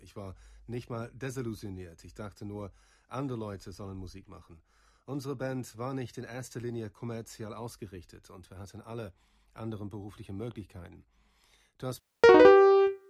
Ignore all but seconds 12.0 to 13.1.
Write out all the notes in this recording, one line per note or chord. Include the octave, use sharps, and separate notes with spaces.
A#4
F#4
D#4
B4
G4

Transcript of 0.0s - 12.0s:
Ich war nicht mal desillusioniert. Ich dachte nur, andere Leute sollen Musik machen. Unsere Band war nicht in erster Linie kommerziell ausgerichtet und wir hatten alle anderen berufliche Möglichkeiten. Du hast